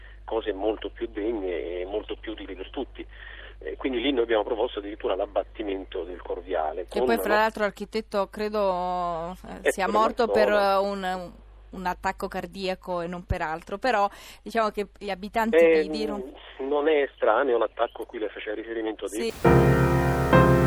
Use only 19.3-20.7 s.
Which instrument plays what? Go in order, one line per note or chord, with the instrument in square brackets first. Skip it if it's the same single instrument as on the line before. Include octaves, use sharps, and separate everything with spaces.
[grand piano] C#2 C3 F3 A#4
C#2 C3 F3 C5